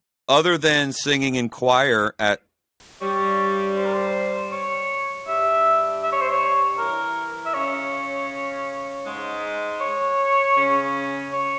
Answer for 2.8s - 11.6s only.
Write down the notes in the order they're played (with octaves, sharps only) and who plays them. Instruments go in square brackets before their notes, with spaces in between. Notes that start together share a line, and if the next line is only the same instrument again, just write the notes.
[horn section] G2 G3 [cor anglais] C#5
[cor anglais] C5
A#4
C5
C#5
[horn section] G2 G3 [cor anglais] E5
[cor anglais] E5
C#5
C5
C#5
[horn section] E3 E4 [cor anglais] A#4
[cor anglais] E5
[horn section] C#3 C#4 [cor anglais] C#5
[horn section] G#2 G#3
[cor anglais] C#5
[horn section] C#3 C#4
[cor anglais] C#5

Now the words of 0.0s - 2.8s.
other than singing in choir at